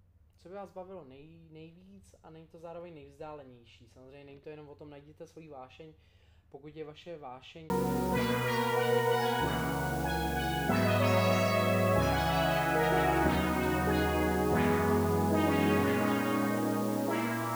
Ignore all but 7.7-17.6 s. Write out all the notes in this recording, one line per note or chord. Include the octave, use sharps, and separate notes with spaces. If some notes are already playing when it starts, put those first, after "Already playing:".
Already playing: C#2 C#3 F#3 B3 A#4
B2 A#3 B4
A#4
F#5
F#5
G#5
C#2 C#3 E3 A#3 F#5
G#5
F#5
G#2 F#3 B3 E5
D#5
C#5
E5
E5
C#2 C#3 E3 G#5
F#5
E5
D#5
A#4
F#4
E4
D#2 C#3 F#3 B3 D#4
F#4
G#4
F#2 E3 G#3 B3
D#4
C#4
D#4
A#2 G#3 B3 C#4
D#4
D#4
A#2 A#3 E4